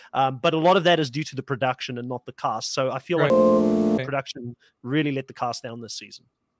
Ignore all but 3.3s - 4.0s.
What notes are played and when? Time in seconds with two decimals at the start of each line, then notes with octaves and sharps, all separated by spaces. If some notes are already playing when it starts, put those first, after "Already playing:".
Already playing: A#2 F3 A3 D4 C5